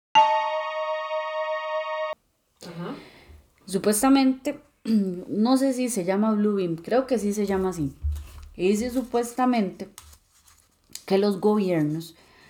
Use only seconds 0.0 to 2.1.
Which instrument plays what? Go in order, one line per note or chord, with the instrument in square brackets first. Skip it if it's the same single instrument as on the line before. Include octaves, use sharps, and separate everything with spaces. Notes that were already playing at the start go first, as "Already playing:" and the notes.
[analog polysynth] D#5 A#5 C#6 [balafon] A5